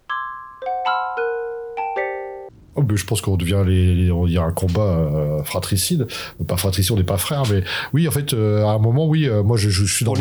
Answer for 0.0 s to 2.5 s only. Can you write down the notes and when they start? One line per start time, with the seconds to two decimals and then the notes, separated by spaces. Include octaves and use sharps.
0.09 C6 D6 E6 G#6
0.62 C5 F#5
0.85 F#5 A5 B5 C6 E6 F6
1.17 A#4 F#6 D#7
1.77 G5 A5
1.96 G4 C5 D5 B6 C#7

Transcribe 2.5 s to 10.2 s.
Oh, mais je pense qu'on devient les, les- on un combat euh, fratricide, pas fratricide, on n'est pas frères, mais oui, en fait, euh, à un moment, oui, euh, moi je, je suis dans Pour